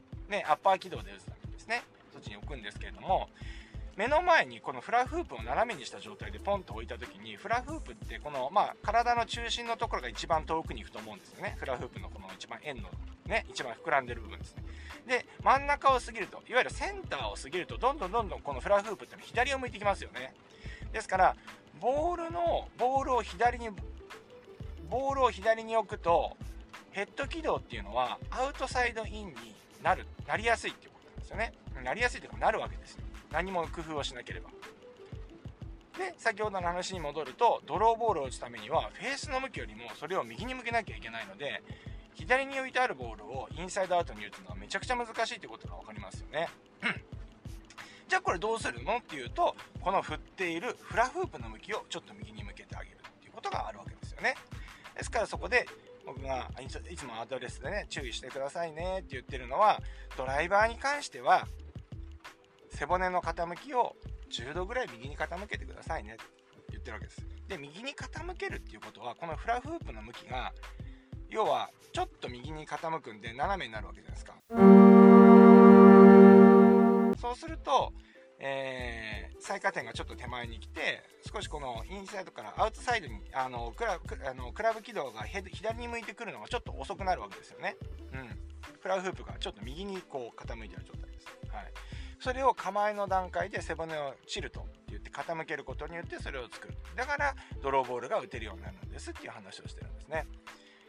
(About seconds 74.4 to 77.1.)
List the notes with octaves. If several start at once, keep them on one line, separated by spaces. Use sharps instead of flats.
G3 A#3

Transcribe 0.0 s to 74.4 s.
ね、アッパー軌道で打つためにですね、そっちに置くんですけれども、目の前にこのフラフープを斜めにした状態でポンと置いた時にフラフープってこのまあ体の中心のところが一番遠くに行くと思うんですよねフラフープのこの一番円のね一番膨らんでる部分ですねで真ん中を過ぎるといわゆるセンターを過ぎるとどんどんどんどんこのフラフープっての左を向いてきますよねですからボールのボールを左にボールを左に置くとヘッド軌道っていうのはアウトサイドインになる、なりやすいっていうことなんですよね。なりやすいというかなるわけです。何も工夫をしなければ。で、先ほどの話に戻ると、ドローボールを打つためには、フェースの向きよりもそれを右に向けなきゃいけないので、左に置いてあるボールをインサイドアウトに打つのはめちゃくちゃ難しいってことが分かりますよね。じゃあこれどうするの？っていうと、この振っているフラフープの向きをちょっと右に向けてあげるっていうことがあるわけですよね。ですからそこで僕がいつもアドレスでね、注意してくださいねって言ってるのは、ドライバーに関しては、背骨の傾きを 10度ぐらい右に傾けてくださいねって 言ってるわけです。で、右に傾けるっていうことは、このフラフープの向きが、要は、ちょっと右に傾くんで斜めになるわけじゃないですか。